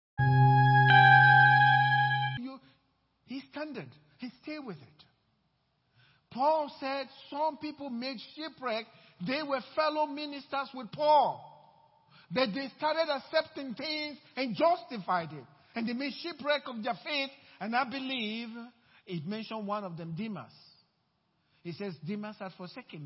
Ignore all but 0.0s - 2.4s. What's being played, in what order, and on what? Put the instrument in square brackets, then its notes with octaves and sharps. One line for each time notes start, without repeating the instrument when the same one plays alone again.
[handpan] C3 [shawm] G#5
[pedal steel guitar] G5